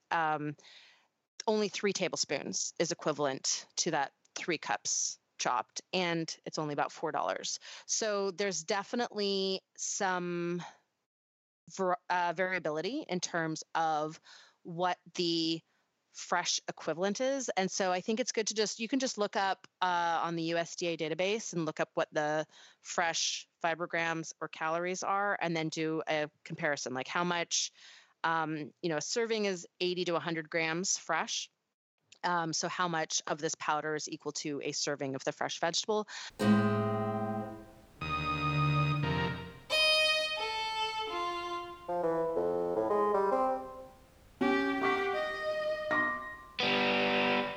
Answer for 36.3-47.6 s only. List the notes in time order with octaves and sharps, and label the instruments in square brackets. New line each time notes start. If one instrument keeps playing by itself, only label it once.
[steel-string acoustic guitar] A2 G#3 C4
[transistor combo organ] D#2 D#6 [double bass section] D3
[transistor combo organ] F2 C3 A#4
[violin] D#5
A4
F4
[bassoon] F3
E3
F2
A2
G#3
G3
C4
[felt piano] C#4 [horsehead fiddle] G4
[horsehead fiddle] G4 F#5 [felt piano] C#6 D6 B6
[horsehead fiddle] D#5
[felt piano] C6 D6 A#6
[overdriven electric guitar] G3 B3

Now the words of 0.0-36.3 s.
Um, only three tablespoons is equivalent to that three cups chopped, and it's only about four dollars. So there's definitely some uh, variability in terms of what the fresh equivalent is. And so I think it's good to just, you can just look up uh, on the USDA database and look up what the fresh fibergrams or calories are and then do a comparison like how much, um, you know, a serving is 80 to 100 grams fresh. Um, so how much of this powder is equal to a serving of the fresh vegetable?